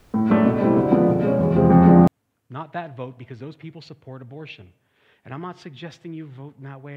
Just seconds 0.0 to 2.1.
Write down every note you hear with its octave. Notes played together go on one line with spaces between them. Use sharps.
A2
F#3 A3 D4
B2
G3 C4 E4
D3
F3 G#3 B3 D4
B2
G#3 C#4
E2
C3 F3 G#3 C4
F2
D3 F3 G#3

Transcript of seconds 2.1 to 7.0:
Not that vote, because those people support abortion. And I'm not suggesting you vote in that way.